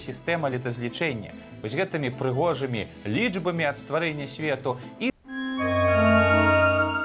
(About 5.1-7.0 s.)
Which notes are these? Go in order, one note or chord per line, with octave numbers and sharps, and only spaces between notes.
C4 G#6
F#2 D#5 C#6
A3 F6
D#4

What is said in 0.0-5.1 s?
сістэма летазлічэння. Вось гэтымі прыгожымі лічбамі ад стварэння свету і